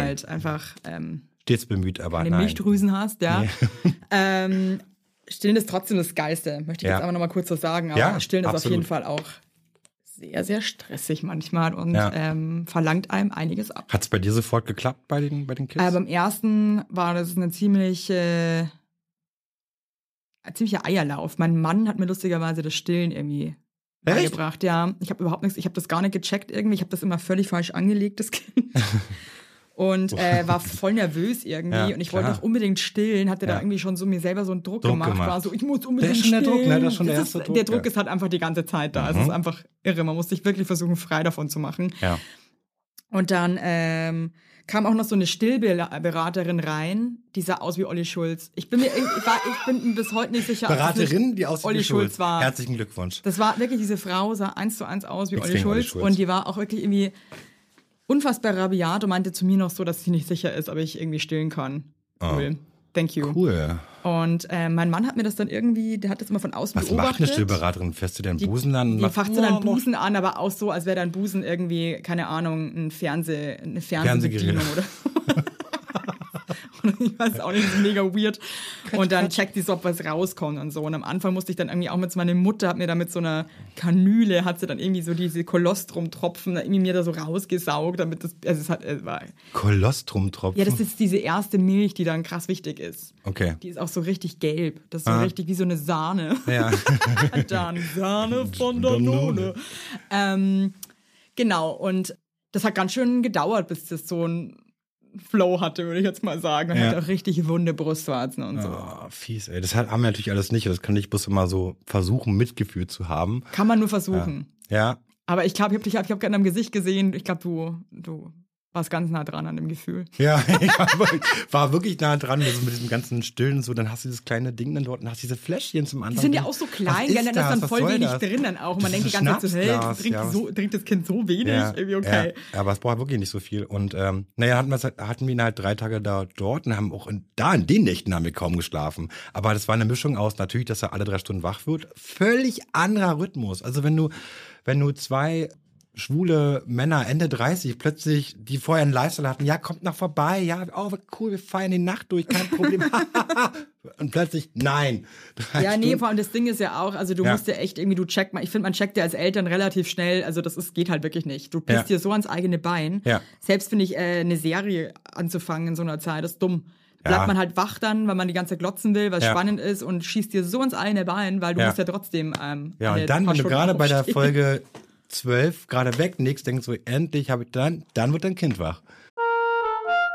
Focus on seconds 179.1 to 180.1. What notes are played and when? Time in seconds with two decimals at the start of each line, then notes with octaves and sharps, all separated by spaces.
179.19 A#4
179.63 A4
179.87 F5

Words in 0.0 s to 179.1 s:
du halt einfach ähm, Stets bemüht, aber keine nein. Milchdrüsen hast, ja. ähm, stillen ist trotzdem das Geilste, möchte ich Ja. jetzt einfach nochmal kurz so sagen. Aber Ja, stillen ist auf absolut. jeden Fall auch sehr, sehr stressig manchmal und Ja. ähm, verlangt einem einiges ab. Hat's bei dir sofort geklappt bei den, bei den Kids? Aber beim ersten war das eine ziemliche, ein ziemlicher Eierlauf. Mein Mann hat mir lustigerweise das Stillen irgendwie beigebracht. Ja, ich habe überhaupt nichts, ich habe das gar nicht gecheckt irgendwie. Ich habe das immer völlig falsch angelegt, das Kind. Und äh, war voll nervös irgendwie. Ja, und ich wollte auch unbedingt stillen, hatte da Ja. irgendwie schon so mir selber so einen Druck, Druck gemacht. gemacht. War so, ich muss unbedingt Der schon der stillen. Druck, ne? Das ist schon der erste ist, Druck, Der Druck ja. Mhm. ist halt einfach die ganze Zeit da. Es ist einfach irre. Man muss sich wirklich versuchen, frei davon zu machen. ja. Und dann ähm, kam auch noch so eine Stillberaterin rein, die sah aus wie Olli Schulz. Ich bin mir, ich, war, ich bin bis heute nicht sicher, Beraterin, die aussieht Olli wie Schulz war. Herzlichen Glückwunsch. Das war wirklich diese Frau, sah eins zu eins aus wie Olli Extrem Olli Schulz, Schulz. und die war auch wirklich irgendwie unfassbar rabiat und meinte zu mir noch so, dass sie nicht sicher ist, ob ich irgendwie stillen kann. Cool. Thank you. Cool. Und äh, mein Mann hat mir das dann irgendwie, der hat das immer von außen Was beobachtet. macht eine Stillberaterin? Fährst du den Busen an? Die machst- facht so deinen Busen an, aber auch so, als wäre dein Busen irgendwie, keine Ahnung, ein Fernseh, eine Fernsehbedienung oder ich weiß auch nicht, das ist mega weird. Und dann checkt die so, ob was rauskommt und so. Und am Anfang musste ich dann irgendwie auch mit so, meine Mutter hat mir da mit so einer Kanüle, hat sie dann irgendwie so diese Kolostrum-Tropfen irgendwie mir da so rausgesaugt, damit das, also es hat, es war, Kolostrum-Tropfen. ja, das ist diese erste Milch, die dann krass wichtig ist. Okay. Die ist auch so richtig gelb. Das ist so Ah. richtig wie so eine Sahne. Ja. Dann Sahne von Danone. Ähm, genau, und das hat ganz schön gedauert, bis das so ein Flow hatte, würde ich jetzt mal sagen. Man Ja. hat auch richtig wunde Brustwarzen und so. Oh, fies, ey. Das hat- haben wir natürlich alles nicht. Das kann ich bloß immer so versuchen, Mitgefühl zu haben. Kann man nur versuchen. Ja. Aber ich glaube, ich habe dich ich hab gerade am Gesicht gesehen. Ich glaube, du, du warst ganz nah dran an dem Gefühl. Ja, ich war wirklich, war wirklich nah dran also mit diesem ganzen Stillen so. Dann hast du dieses kleine Ding dann dort und hast diese Fläschchen zum anderen. Die sind ja auch so klein, ist Dann ist dann voll wenig das? drin dann auch. Und man denkt die ganze Zeit so, hey, trinkt, ja, so, trinkt das Kind so wenig? Ja, Irgendwie okay. Ja, aber es braucht wirklich nicht so viel. Und ähm, naja, hatten, wir, hatten wir ihn halt drei Tage da dort und haben auch in, da in den Nächten haben wir kaum geschlafen. Aber das war eine Mischung aus natürlich, dass er alle drei Stunden wach wird. Völlig anderer Rhythmus. Also wenn du, wenn du zwei schwule Männer Ende 30 plötzlich, die vorher einen Lifestyle hatten, ja, kommt noch vorbei, ja, oh, cool, wir feiern die Nacht durch, kein Problem. und plötzlich, nein. Drei Ja, nee, vor allem das Ding ist ja auch, also du Ja. musst ja echt irgendwie, du check mal, ich finde, man checkt ja als Eltern relativ schnell, also das ist, geht halt wirklich nicht. Du pisst Ja. dir so ans eigene Bein. Ja. Selbst finde ich, äh, eine Serie anzufangen in so einer Zeit, ist dumm. Bleibt Ja. man halt wach dann, weil man die ganze Zeit glotzen will, was Ja. spannend ist und schießt dir so ins eigene Bein, weil du Ja. musst ja trotzdem ähm, Ja, und dann, wenn du gerade bei der. Folge 12 gerade wegnickst, denkst du, endlich habe ich dann, dann wird dein Kind wach.